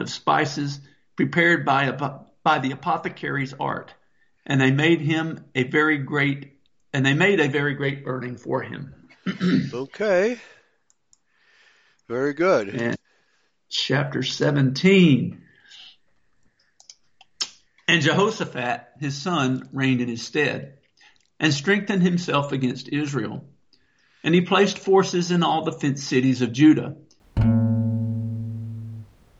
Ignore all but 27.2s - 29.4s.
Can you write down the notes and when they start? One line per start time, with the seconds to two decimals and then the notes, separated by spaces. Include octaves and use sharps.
27.37 A2 A#3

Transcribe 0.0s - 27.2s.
of spices prepared by, by the apothecary's art. And they made him a very great, and they made a very great burning for him. okay. Very good. And chapter 17. And Jehoshaphat, his son, reigned in his stead and strengthened himself against Israel. And he placed forces in all the fenced cities of Judah